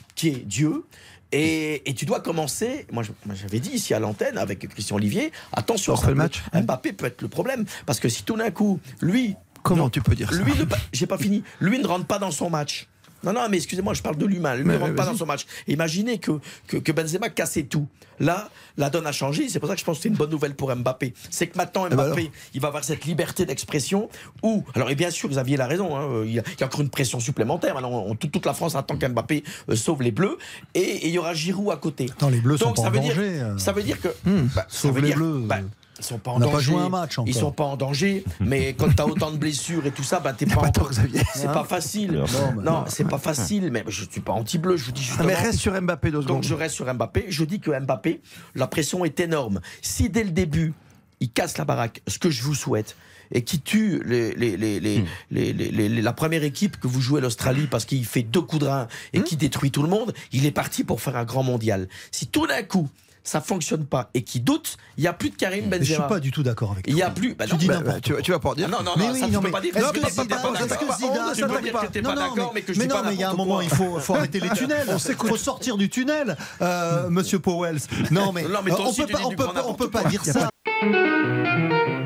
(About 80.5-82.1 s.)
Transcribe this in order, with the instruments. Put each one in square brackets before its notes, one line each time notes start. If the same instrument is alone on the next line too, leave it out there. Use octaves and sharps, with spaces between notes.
[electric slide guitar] A4
G#3
F#4
D#4
B2
F4
E3
A#4
C3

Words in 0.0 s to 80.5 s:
qui est Dieu. Et, et tu dois commencer, moi j'avais dit ici à l'antenne avec Christian Olivier, attention, le match. Mbappé peut être le problème, parce que si tout d'un coup, lui... Comment non, tu peux dire ça Lui, j'ai pas fini, lui ne rentre pas dans son match. Non, non, mais excusez-moi, je parle de l'humain. Lui Mais ne rentre pas dans son match. Imaginez que, que, que Benzema cassait tout. Là, la donne a changé. C'est pour ça que je pense que c'est une bonne nouvelle pour Mbappé. C'est que maintenant, ben Mbappé, il va avoir cette liberté d'expression où, alors, et bien sûr, Xavier a raison, hein, il, y a, il y a encore une pression supplémentaire. On- toute, toute la France attend qu'Mbappé euh, sauve les Bleus. Et, et il y aura Giroud à côté. Attends, les Bleus sont Donc, pas ça en veut danger, Dire, euh. ça veut dire que. bah, ça Sauve les dire- Bleus. bah, ils sont pas en On n'a pas danger. joué un match encore. Ils sont pas en danger, mais quand tu as autant de blessures et tout ça, bah, t'es pas, encore. C'est pas facile. Bien sûr. Non, c'est pas facile, mais je suis pas anti-bleu, je vous dis Ah, justement. mais reste sur Mbappé deux Donc secondes. je reste sur Mbappé. Je dis que Mbappé, la pression est énorme. Si dès le début, il casse la baraque, ce que je vous souhaite, et qui tue les, les, les, les, Hmm. la première équipe que vous jouez l'Australie parce qu'il fait deux coups de rein et Hmm. qui détruit tout le monde, il est parti pour faire un grand mondial. Si tout d'un coup, ça fonctionne pas et qu'il doute, il n'y a plus de Karim Mais je suis Benzema. pas du tout d'accord avec Il y a plus. bah Tu non, dis bah, n'importe bah, Tu, vas- tu vas pas dire. Ah non, non, Mais non, oui, ça, non, mais pas dire. est-ce Non, que Zidane- Tu peux dire que t'es pas Non, non, d'accord, mais que je mais non, mais il y a un moment, quoi. il faut, faut arrêter les tunnels. Il faut sortir du tunnel, euh, Monsieur Powell. Non, mais, Non, toi on peut pas, on on quoi. dire ça.